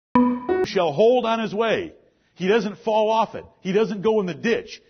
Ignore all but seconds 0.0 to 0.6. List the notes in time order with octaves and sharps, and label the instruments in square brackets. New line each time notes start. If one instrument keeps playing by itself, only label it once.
[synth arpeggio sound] B3
[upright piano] F#4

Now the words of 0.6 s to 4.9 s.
shall hold on his way. He doesn't fall off it. He doesn't go in the ditch.